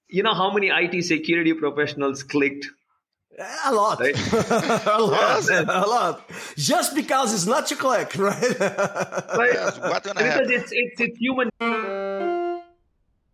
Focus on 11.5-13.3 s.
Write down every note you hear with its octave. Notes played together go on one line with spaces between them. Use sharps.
A#3
A3
G3
F4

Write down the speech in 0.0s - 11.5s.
you know how many IT security professionals clicked A lot. Right? a lot. Yes. a lot. Just because it's not to click, right? Right? Yes, because it's, it's it's human